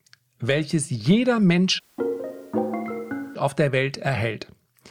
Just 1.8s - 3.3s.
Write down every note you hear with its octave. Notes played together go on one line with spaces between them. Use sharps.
B3 C#4 F4 F#4 A4 A#4
C5 D#5
A3 D#4 F#4 B4 C5 G5
E4 F5 C#6 C7
A#4 E6 C7
C#4 F#6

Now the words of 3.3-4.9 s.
auf der Welt erhält.